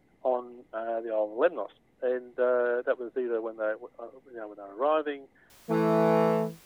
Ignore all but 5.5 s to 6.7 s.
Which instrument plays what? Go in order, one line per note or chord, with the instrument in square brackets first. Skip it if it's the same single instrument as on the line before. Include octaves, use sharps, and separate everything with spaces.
[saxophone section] E3 [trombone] A3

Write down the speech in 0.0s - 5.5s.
on uh, the Isle of Lemnos, and uh, that was either when they, uh, you know, when they were arriving,